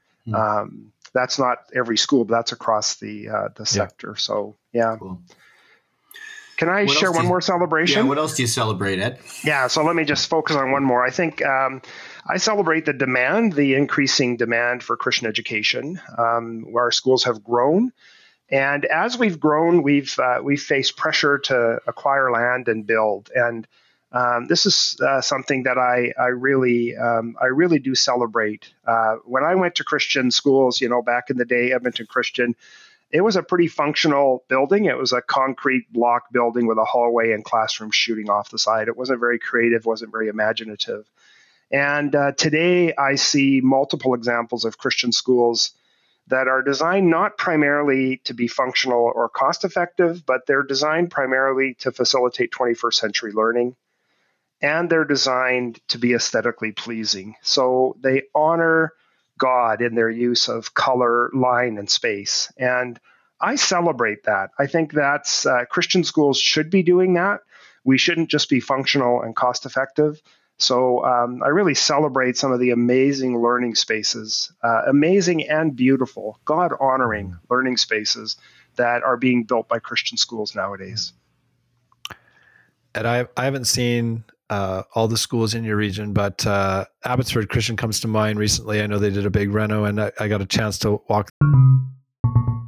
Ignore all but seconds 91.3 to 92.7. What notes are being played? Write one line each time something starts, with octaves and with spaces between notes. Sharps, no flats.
D3
C3
A#2
A#2
A#2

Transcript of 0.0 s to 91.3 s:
Mm. that's not every school, but that's across the uh, the sector. Yeah. So, yeah. Cool. Can I what share one you, more celebration? Yeah, what else do you celebrate, Ed? Yeah, so let me just focus on one more. I think um, I celebrate the demand, the increasing demand for Christian education. Um, our schools have grown. And as we've grown, we've uh, we've faced pressure to acquire land and build. And Um, this is uh, something that I, I really um, I really do celebrate. Uh, when I went to Christian schools, you know, back in the day, Edmonton Christian, it was a pretty functional building. It was a concrete block building with a hallway and classroom shooting off the side. It wasn't very creative, wasn't very imaginative. And uh, today, I see multiple examples of Christian schools that are designed not primarily to be functional or cost effective, but they're designed primarily to facilitate 21st century learning. And they're designed to be aesthetically pleasing. So they honor God in their use of color, line, and space. And I celebrate that. I think that's uh, Christian schools should be doing that. We shouldn't just be functional and cost effective. So um, I really celebrate some of the amazing learning spaces, uh, amazing and beautiful, God honoring learning spaces that are being built by Christian schools nowadays. And I, I haven't seen uh, all the schools in your region, but uh, Abbotsford Christian comes to mind recently. I know they did a big reno, and I, I got a chance to walk